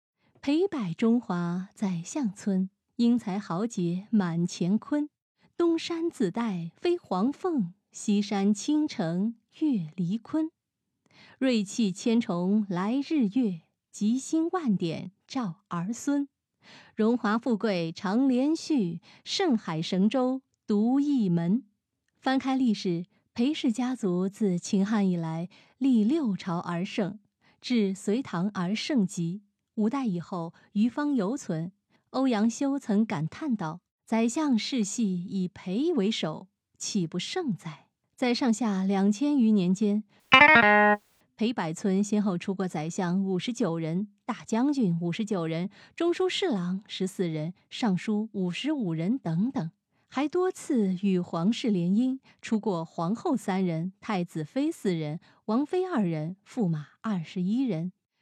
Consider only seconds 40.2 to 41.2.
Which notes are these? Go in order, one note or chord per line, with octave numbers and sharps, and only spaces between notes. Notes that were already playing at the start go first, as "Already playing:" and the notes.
C4
D4
D#4
A#3
G#3